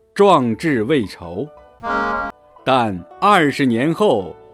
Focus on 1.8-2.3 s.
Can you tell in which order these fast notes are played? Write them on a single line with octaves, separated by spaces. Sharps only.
A#3 G#3 C#4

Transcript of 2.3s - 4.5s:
但二十年后，